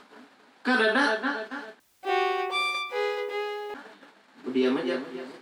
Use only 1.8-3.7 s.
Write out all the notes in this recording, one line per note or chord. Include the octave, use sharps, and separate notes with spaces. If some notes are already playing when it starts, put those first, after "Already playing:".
F#4 G4
D6
G#4 B4
G#4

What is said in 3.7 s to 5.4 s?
diam aja